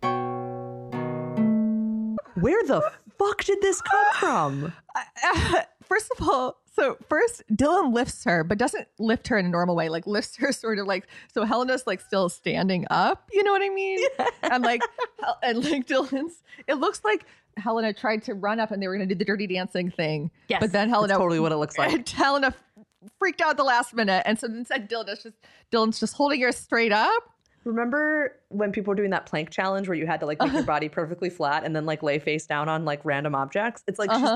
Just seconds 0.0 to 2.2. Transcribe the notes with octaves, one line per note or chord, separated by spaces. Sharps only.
B2 C#5 G5 C#6
B2 D#3
A3